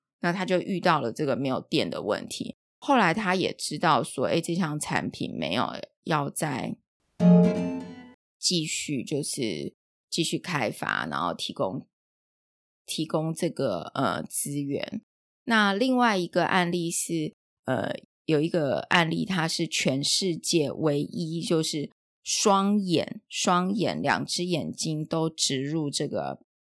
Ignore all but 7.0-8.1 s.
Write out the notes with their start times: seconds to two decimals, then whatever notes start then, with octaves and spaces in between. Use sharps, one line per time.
7.20 A#2 F3 A3 G#4 D#5
7.43 G#3 A#3 E4 C5
7.55 C4 D#5 A5
7.80 B3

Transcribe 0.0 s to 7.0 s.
那他就遇到了这个没有电的问题。后来他也知道说，哎，这项产品没有要再